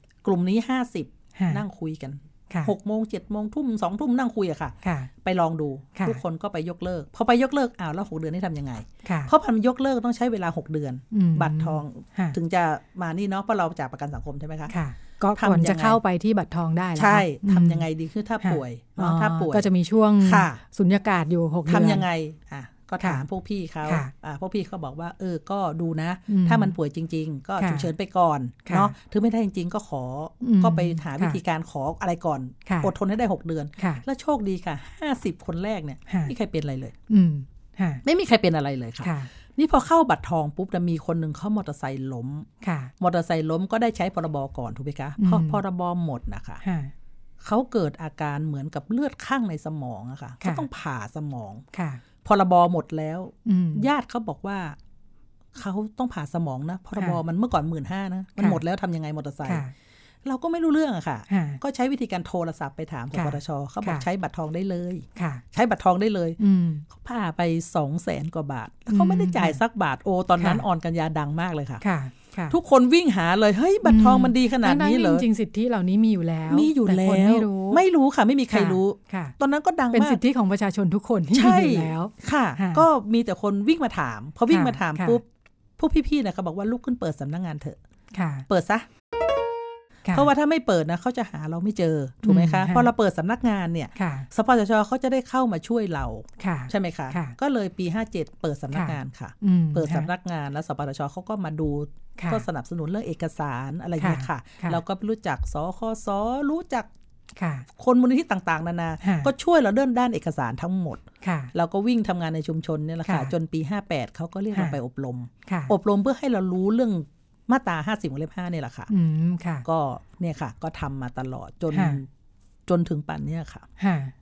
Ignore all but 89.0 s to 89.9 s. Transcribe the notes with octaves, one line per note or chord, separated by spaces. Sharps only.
A#4
E5
C#5
A#4